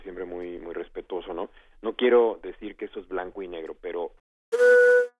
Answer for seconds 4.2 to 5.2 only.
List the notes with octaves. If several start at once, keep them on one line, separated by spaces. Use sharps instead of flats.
A#4
B4